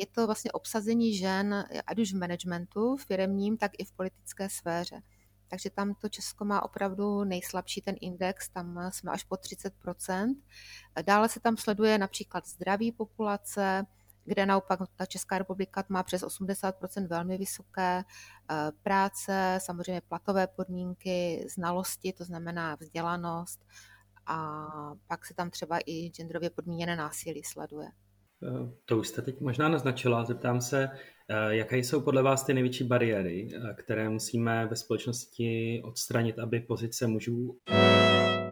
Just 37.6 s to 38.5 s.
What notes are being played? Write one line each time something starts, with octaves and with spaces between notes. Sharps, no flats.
G#2 F#3 B3 E5